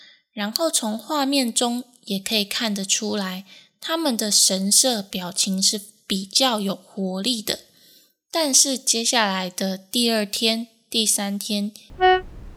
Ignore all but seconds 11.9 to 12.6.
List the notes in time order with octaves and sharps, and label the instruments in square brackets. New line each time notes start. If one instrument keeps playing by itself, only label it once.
[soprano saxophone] F#4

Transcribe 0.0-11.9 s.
然后从画面中。也可以看得出来，他们的神色表情是比较有活力的。但是接下来的第二天、第三天、